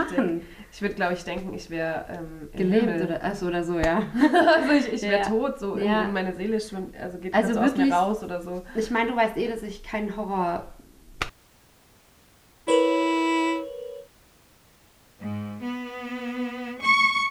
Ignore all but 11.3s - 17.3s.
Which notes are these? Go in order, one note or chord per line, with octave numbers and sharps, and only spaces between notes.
E4 A#4 B4 C#5
G#2
B3
C#6